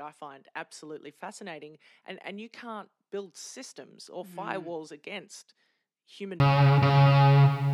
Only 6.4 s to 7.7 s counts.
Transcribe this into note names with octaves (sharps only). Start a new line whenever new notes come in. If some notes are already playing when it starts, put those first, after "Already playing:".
Already playing: C#3
C#3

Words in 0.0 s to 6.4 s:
I find absolutely fascinating. And and you can't build systems or firewalls against human